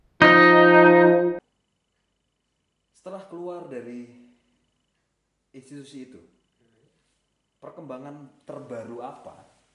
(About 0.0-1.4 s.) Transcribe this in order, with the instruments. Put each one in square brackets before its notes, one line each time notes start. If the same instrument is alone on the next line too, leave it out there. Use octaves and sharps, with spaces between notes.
[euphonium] F3 [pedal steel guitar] D#4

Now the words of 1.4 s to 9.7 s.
Setelah keluar dari institusi itu perkembangan terbaru apa